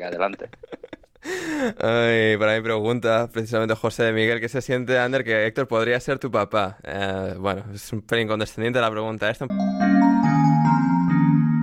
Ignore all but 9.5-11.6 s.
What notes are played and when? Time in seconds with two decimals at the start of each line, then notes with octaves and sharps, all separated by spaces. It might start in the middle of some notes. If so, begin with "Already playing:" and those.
Already playing: G3 C4 D#5
9.60 F5
9.80 G3 A#3 C#4 F5
10.02 A#5
10.23 D#3 A#3 C#4 G#5
10.44 G#5
10.65 F3 C4 A#5
11.08 D#3 A#3 C#4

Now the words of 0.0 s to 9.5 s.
adelante. Ay, para mi pregunta, precisamente José de Miguel, ¿qué se siente, Ander, que Héctor podría ser tu papá? Eh, bueno, es un pelín condescendiente la pregunta esta, un